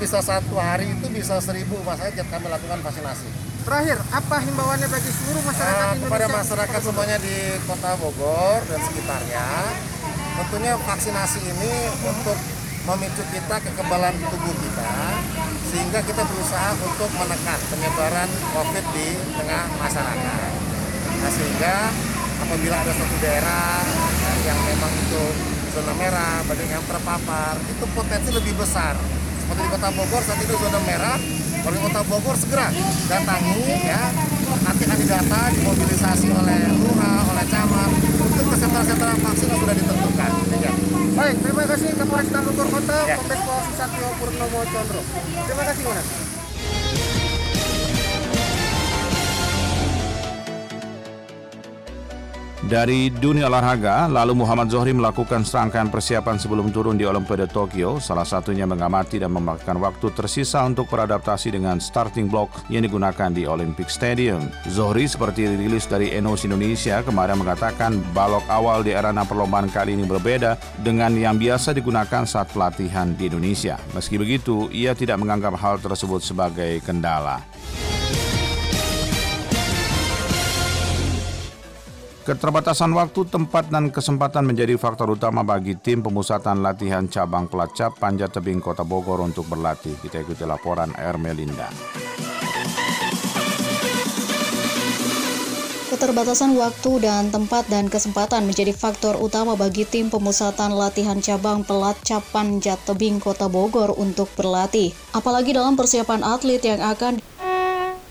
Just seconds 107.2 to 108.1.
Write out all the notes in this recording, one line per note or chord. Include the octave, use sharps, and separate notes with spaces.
F#4